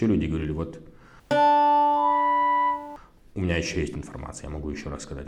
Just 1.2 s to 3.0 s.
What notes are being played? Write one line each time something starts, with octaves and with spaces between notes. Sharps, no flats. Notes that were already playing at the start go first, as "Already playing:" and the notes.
D4
B5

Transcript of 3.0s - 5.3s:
у меня еще есть информация, я могу еще рассказать.